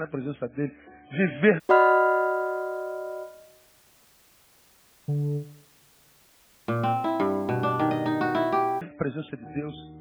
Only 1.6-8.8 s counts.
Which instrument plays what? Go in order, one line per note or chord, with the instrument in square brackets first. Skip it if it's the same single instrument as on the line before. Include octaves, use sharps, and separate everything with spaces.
[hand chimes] F#4 D5 D#5 F#5 B5 F6
[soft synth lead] D3
[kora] A#2
C4
E4
G2
B2
D4
D#3
D#5
D#4
F#4
E4
G4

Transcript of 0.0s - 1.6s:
na presença dele, viver